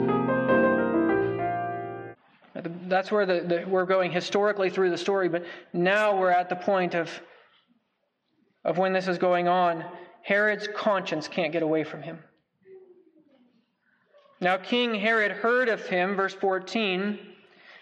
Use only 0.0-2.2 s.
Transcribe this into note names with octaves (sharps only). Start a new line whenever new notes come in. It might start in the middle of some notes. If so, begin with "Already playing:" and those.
Already playing: C3 F3 A#3 G4
G#4
C5
G2 F3 A#3 E4 G4 C5
C5
A#4
E4
A#2 F3 A#3 G4
F4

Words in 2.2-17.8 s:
that's where the, the, we're going historically through the story, but now we're at the point of, of when this is going on. Herod's conscience can't get away from him. Now, King Herod heard of him, verse 14